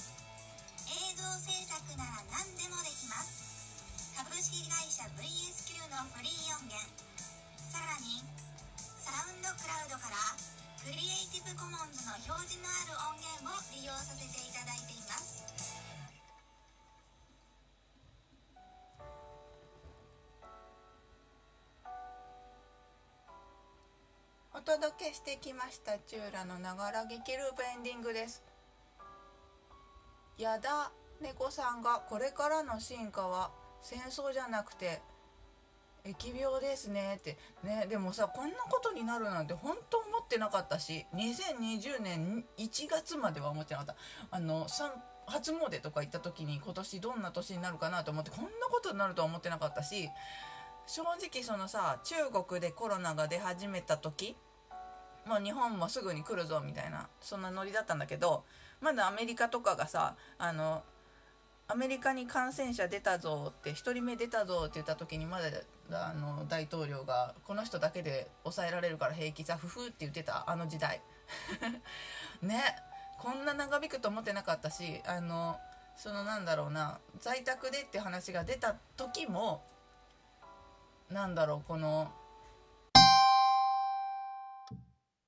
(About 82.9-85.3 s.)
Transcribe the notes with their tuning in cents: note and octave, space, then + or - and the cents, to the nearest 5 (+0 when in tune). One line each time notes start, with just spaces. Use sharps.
G5 +0 C6 +0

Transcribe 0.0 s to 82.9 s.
映像制作なら何でもできます。株式会社 VSQ のフリー音源。さらにサウンドクラウドからクリエイティブコモンズの表示のある音源を利用させていただいています。お届けしてきましたチューラのながら劇ループエンディングです。やだ猫さんがこれからの進化は戦争じゃなくて疫病ですねって。ねでもさこんなことになるなんて本当思ってなかったし2020年1月までは思ってなかった。あの初詣とか行った時に今年どんな年になるかなと思ってこんなことになるとは思ってなかったし正直そのさ中国でコロナが出始めた時もう日本もすぐに来るぞみたいなそんなノリだったんだけどまだアメリカとかがさあの アメリカに感染者出たぞって1人目出たぞって言った時にまだあの大統領がこの人だけで抑えられるから平気さふふって言ってたあの時代。ね。こんな長引くと思ってなかったしあのそのなんだろうな在宅でって話が出た時もなんだろうこの